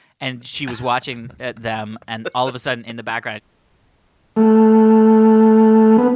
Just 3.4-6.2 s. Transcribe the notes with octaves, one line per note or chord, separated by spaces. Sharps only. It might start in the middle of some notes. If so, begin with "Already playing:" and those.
A3
B3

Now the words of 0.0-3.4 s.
and she was watching uh, them, and all of a sudden in the background, I